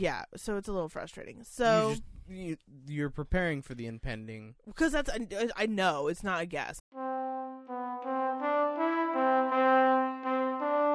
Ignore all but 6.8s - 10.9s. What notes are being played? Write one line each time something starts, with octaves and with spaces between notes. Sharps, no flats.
C4
B3
C4
D4
E4
C4
C4
C4
D4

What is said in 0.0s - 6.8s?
Yeah, so it's a little frustrating. So you, you're preparing for the impending. because that's I, I know it's not a guess.